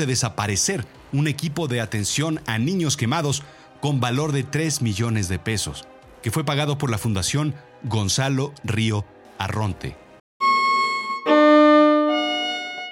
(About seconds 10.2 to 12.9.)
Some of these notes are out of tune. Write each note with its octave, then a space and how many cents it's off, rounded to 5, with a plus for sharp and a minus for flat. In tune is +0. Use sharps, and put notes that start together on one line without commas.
C#6 -30
D4 +40
F#5 -35